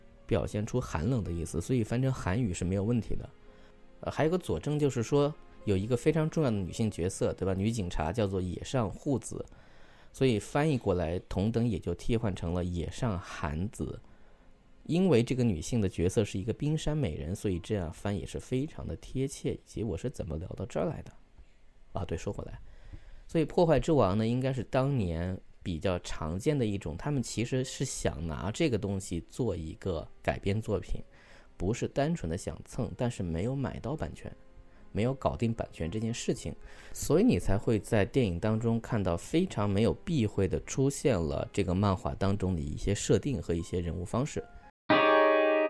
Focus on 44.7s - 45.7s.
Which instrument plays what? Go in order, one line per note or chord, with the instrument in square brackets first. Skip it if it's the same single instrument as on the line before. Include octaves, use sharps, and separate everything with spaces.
[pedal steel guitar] D#4 G4 G#4 C#5 D5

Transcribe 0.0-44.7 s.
表现出寒冷的意思，所以翻成韩语是没有问题的。呃，还有个佐证就是说，有一个非常重要的女性角色，对吧？女警察叫做野上户子，所以翻译过来，同等也就替换成了野上寒子。因为这个女性的角色是一个冰山美人，所以这样翻也是非常的贴切。以及我是怎么聊到这儿来的？啊，对，说回来，所以破坏之王呢，应该是当年。比较常见的一种，他们其实是想拿这个东西做一个改编作品，不是单纯的想蹭，但是没有买到版权，没有搞定版权这件事情，所以你才会在电影当中看到非常没有避讳的出现了这个漫画当中的一些设定和一些人物方式，